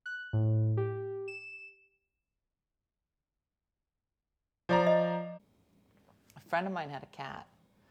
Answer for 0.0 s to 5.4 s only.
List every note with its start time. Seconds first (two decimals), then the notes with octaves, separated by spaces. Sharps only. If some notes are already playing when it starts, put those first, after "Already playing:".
0.06 F#6
0.33 A2
0.77 G4
1.28 E7
4.69 F3 D5 A#5
4.87 D#5